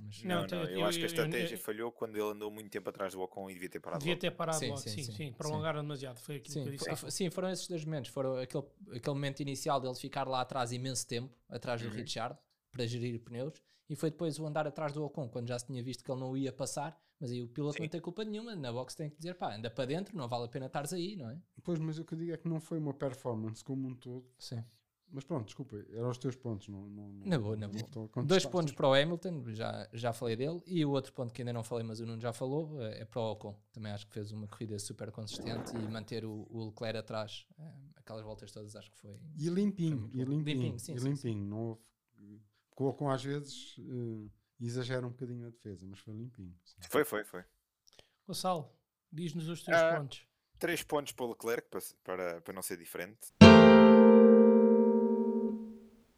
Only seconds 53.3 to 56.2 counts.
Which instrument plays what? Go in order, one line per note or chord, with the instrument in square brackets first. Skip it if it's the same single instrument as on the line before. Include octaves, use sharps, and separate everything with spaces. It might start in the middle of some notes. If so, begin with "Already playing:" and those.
[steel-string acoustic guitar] A3 A#3 G4 A#4 C5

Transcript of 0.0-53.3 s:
mas- Não, Não, não, eu, eu- acho que a eu- estratégia eu- falhou quando ele andou muito tempo atrás do Ocon e devia ter parado Devia logo. ter parado Sim, logo, sim, sim, sim. sim. Prolongaram demasiado. Foi aquilo que eu Sim, disse. sim, foram esses dois momentos. Foram aquele, aquele momento inicial dele ficar lá atrás imenso tempo, atrás do Uhum. Richard, para gerir pneus, e foi depois o andar atrás do Ocon, quando já se tinha visto que ele não ia passar, mas aí o piloto Sim. não tem culpa nenhuma, na box tem que dizer, pá, anda para dentro, não vale a pena estares aí, não é? Pois, mas o que eu digo é que não foi uma performance como um todo. Sim. Mas pronto, desculpa, eram os teus pontos. Não, não, não- Na boa, na boa. Dois pontos para o Hamilton, já, já falei dele, e o outro ponto que ainda não falei, mas o Nuno já falou, eh, é para o Ocon. Também acho que fez uma corrida super consistente e manter o, o Leclerc atrás, eh, aquelas voltas todas, acho que foi. E limpinho, muito e limpinho, Limpinho, sim, e sim, limpinho. Não houve. Colocam às vezes eh, exagera um bocadinho a defesa, mas foi limpinho. sim. Foi, foi, foi. Gonçalo, diz-nos os teus Ah, pontos. Três pontos para o Leclerc, para, para, para não ser diferente.